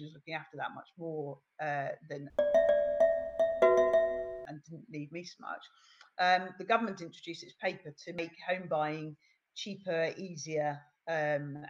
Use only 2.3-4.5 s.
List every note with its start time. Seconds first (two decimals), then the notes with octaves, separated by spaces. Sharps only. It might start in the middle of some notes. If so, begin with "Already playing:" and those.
2.39 D5
2.54 E5
2.69 D5
3.00 E5
3.39 E5
3.62 F#4 B4 E5
3.77 E5
3.93 E5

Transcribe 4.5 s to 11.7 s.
and didn't need me so much, um, the government introduced its paper to make home buying cheaper, easier, um,